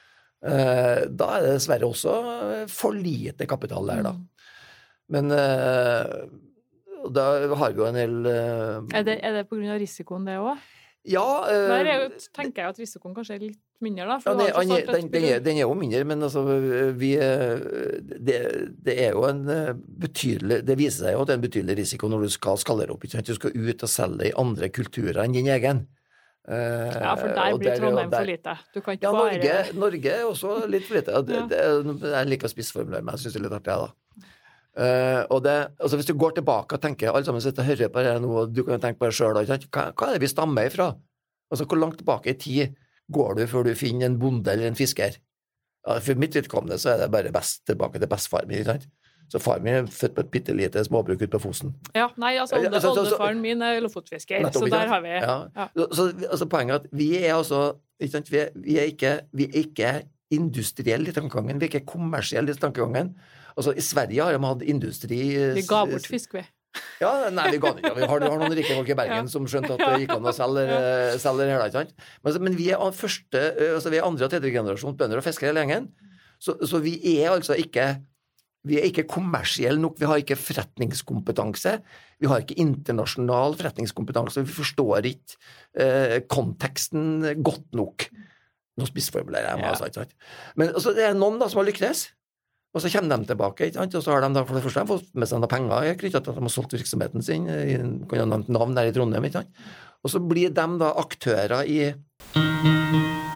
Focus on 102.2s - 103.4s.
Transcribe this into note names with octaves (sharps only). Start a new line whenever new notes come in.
D#3
D#3
D#3